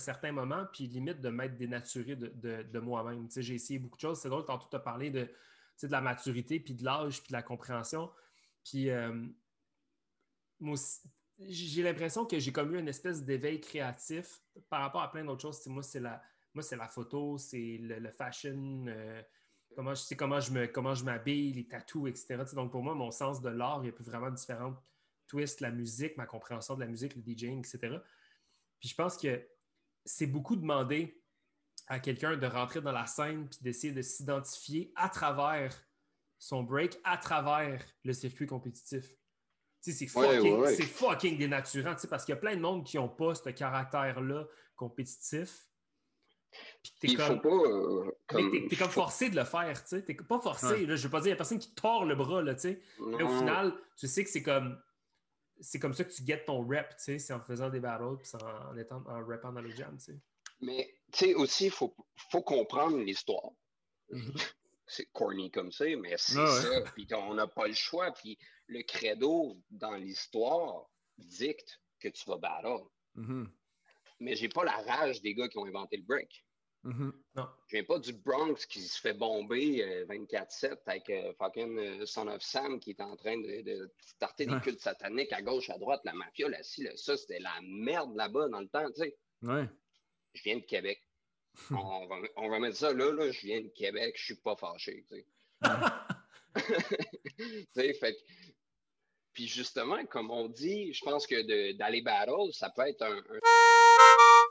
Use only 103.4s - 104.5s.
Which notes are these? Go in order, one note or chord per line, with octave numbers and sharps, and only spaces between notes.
A#4
A#4 C5 E6
A#4 D6